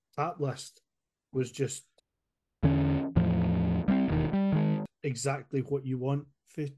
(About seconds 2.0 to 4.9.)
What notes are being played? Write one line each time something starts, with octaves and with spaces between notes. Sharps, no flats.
E2 D3 C#4
E2 A2 F3
G3 A#3 C4
E1 D#2 D#3
G3
D#3 G#3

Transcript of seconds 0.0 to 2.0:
tap list was just